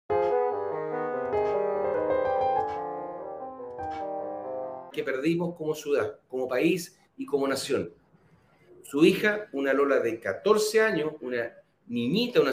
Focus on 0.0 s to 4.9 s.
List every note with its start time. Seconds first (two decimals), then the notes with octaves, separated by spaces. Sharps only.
0.10 F3 G#4
0.31 B3
0.51 G2
0.71 D#3
0.92 B3
1.12 C3
1.33 D#3 G#4
1.53 G3
1.73 D#2
1.84 C5
1.94 D#3 B4
2.10 G3 C5
2.25 G5
2.36 F2
2.41 G5
2.56 D3 G#5
2.76 F3
2.97 D#2
3.18 G3
3.38 C4
3.58 B2
3.79 D#3 G5
3.99 G3
4.20 G#2
4.41 C3
4.61 F3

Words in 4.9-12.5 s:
que perdimos como ciudad, como país y como nación. Su hija, una Lola de 14 años, una niñita, una